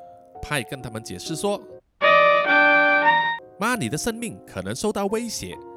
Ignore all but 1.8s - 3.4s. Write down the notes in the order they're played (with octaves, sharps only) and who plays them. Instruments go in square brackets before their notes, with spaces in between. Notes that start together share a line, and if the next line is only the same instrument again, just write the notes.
[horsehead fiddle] D5 D#5
D4 G5
A#5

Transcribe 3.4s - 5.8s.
，Money 的生命可能受到威胁，